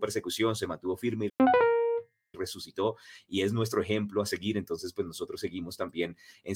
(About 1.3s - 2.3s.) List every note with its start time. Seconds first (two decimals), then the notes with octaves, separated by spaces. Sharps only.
1.40 C4
1.47 F#5
1.54 B4
1.61 A#4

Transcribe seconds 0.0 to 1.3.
persecución, se mantuvo firme y